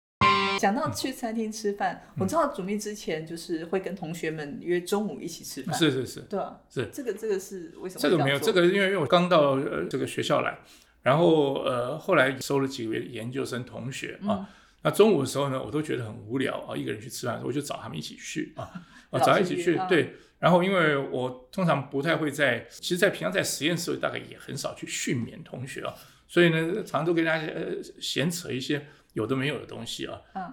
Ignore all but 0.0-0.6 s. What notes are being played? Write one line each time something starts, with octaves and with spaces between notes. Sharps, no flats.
G3 C6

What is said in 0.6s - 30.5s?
讲到去餐厅吃饭，嗯我知道主秘之前就是会跟同学们约中午一起吃饭。是是是。对啊，是这个这个是为什么会这个没有，这个因为因为我刚到呃这个学校来，然后呃后来收了几位研究生同学嗯啊，那中午的时候呢，我都觉得很无聊啊，一个人去吃饭的时候，我就找他们一起去啊，啊找他一起去对。然后因为我通常不太会在，其实，在平常在实验室大概也很少去训勉同学啊，所以呢，常常都跟大家呃闲扯一些有的没有的东西啊，嗯。